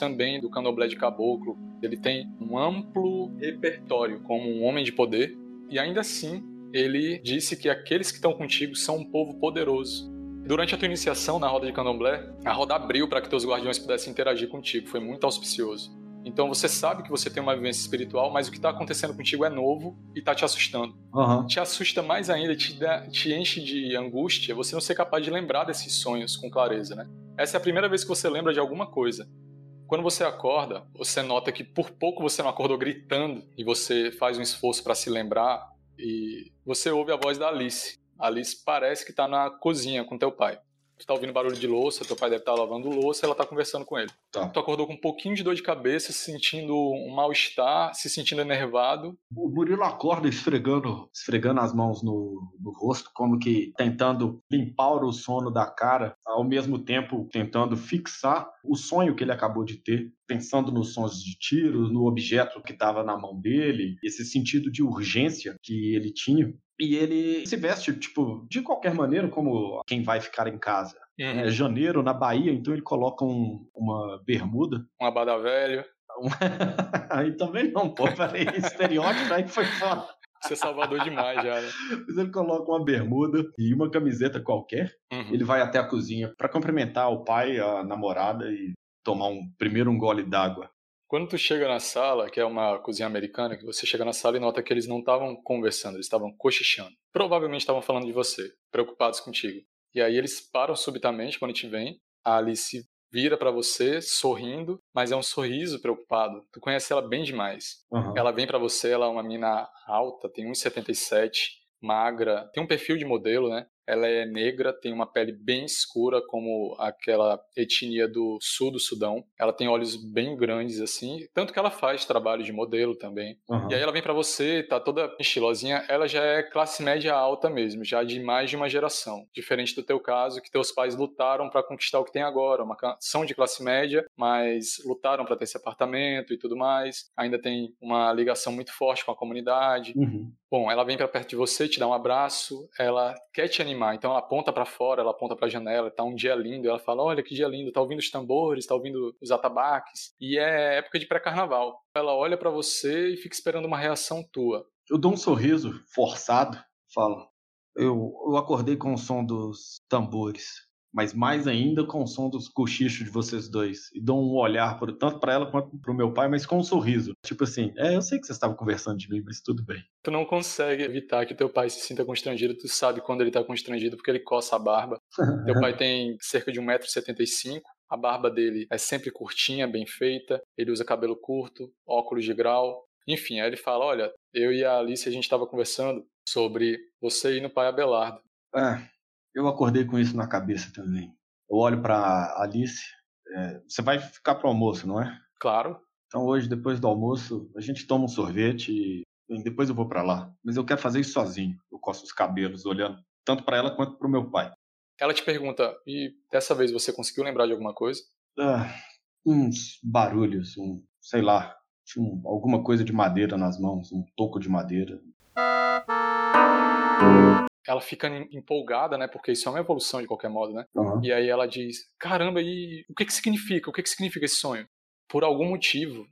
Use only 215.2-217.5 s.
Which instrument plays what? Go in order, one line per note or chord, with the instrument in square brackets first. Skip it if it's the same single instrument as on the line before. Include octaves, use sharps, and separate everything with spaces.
[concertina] B3 E5 F5
A#3 A4
[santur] B3 D4 D#4
[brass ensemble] C#2 G2 G#3 [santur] B3